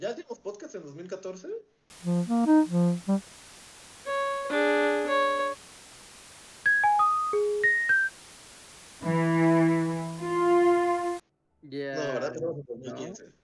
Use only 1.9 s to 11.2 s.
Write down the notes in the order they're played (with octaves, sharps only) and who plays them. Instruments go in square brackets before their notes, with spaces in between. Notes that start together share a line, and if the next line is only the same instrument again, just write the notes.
[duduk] F3
A#3
D#4
F3
G3
[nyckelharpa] C#5
D4 G#4
C#5
[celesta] G#6
G#5
D#6
G#4
A#6
G6
[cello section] E3
F4